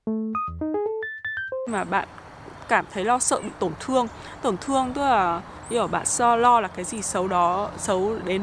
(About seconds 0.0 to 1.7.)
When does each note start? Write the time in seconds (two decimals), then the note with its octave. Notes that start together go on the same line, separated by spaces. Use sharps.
0.07 A3
0.35 D#6
0.48 E2
0.61 D#4
0.74 G#4
0.86 A4
1.03 A6
1.25 A6
1.37 G6
1.52 C5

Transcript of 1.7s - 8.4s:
mà bạn cảm thấy lo sợ bị tổn thương. Tổn thương tức là hiểu bạn so lo là cái gì xấu đó xấu đến